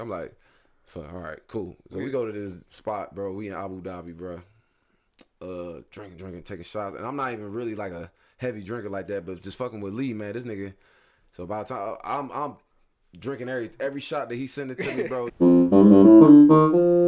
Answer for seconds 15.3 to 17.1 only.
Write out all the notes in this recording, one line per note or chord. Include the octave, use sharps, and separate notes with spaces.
F2
G2
G#2
G2
A2
D#3
D3
D#3
F3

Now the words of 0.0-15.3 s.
I'm like, fuck, all right, cool. So we go to this spot, bro. We in Abu Dhabi, bro. Uh, drinking, drinking, taking shots, and I'm not even really like a heavy drinker like that, but just fucking with Lee, man. This nigga. So by the time I'm, I'm drinking every every shot that he sent it to me, bro.